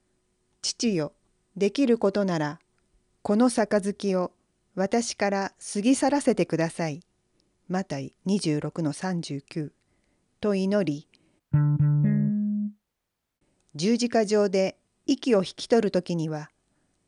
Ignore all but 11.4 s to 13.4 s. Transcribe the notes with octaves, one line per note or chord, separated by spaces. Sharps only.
D3
D3
G#3